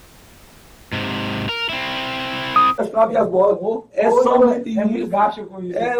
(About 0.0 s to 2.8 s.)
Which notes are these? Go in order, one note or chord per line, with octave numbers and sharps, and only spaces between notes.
G#2 C3
A#4
C4 E4
D#6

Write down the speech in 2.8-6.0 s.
as traves e as bolas. É Hoje somente é isso. gasto com isso. É